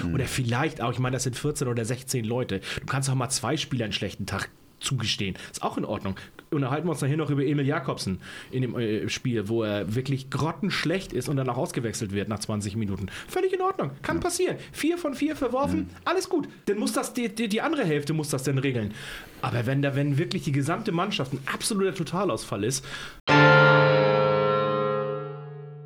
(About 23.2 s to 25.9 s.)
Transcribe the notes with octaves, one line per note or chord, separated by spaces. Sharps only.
D3 G#4 C5 F5 A5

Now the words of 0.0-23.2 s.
Mhm. Oder vielleicht auch, ich meine, das sind 14 oder 16 Leute. Du kannst auch mal zwei Spieler einen schlechten Tag zugestehen. Ist auch in Ordnung. Unterhalten wir uns nachher noch über Emil Jakobsen in dem äh, Spiel, wo er wirklich grottenschlecht ist und danach ausgewechselt wird nach 20 Minuten. Völlig in Ordnung. Kann ja. passieren. Vier von vier verworfen, mhm. alles gut. Dann muss das, die, die, die, andere Hälfte muss das dann regeln. Aber wenn da, wenn wirklich die gesamte Mannschaft ein absoluter Totalausfall ist,